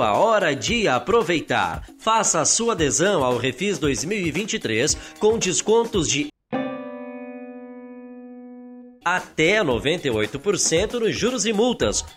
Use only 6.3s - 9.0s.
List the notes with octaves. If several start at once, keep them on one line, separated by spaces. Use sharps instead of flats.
B3 C4 D5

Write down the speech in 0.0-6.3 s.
a hora de aproveitar. Faça a sua adesão ao Refis 2023 com descontos de